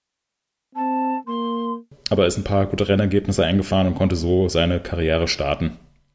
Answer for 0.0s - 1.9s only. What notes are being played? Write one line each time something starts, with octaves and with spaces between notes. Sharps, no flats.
C4 A5
A#3 C6